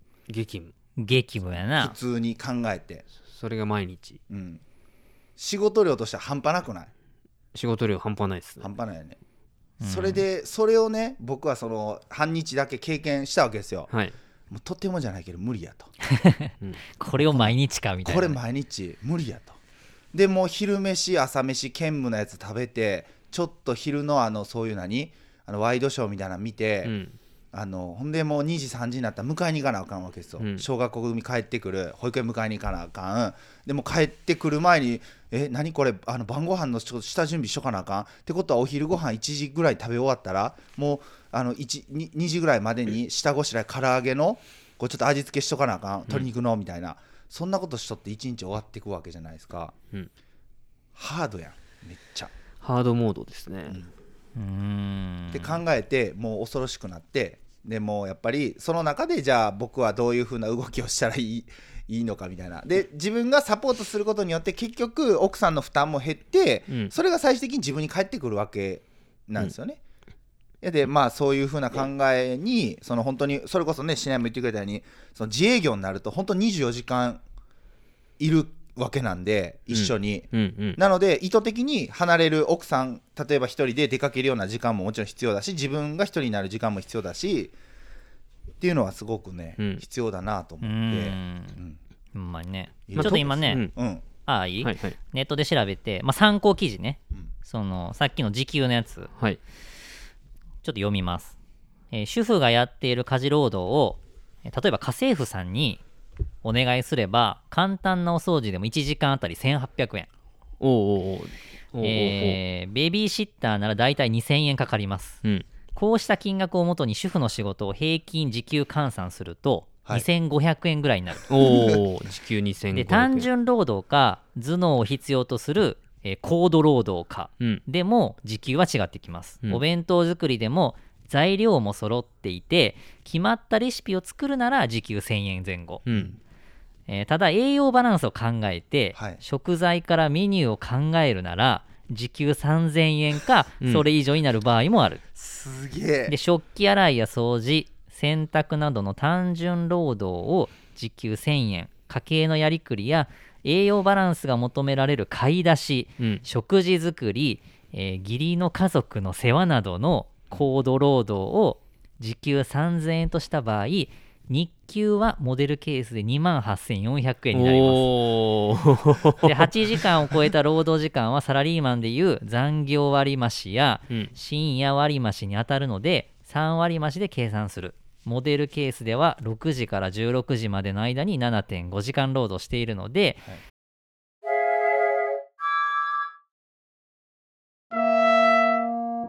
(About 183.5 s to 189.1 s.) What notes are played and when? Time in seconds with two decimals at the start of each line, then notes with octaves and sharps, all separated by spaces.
184.24 G#4 C#5 E5 F5
185.39 D6 E6 G#6
187.73 A#3 E5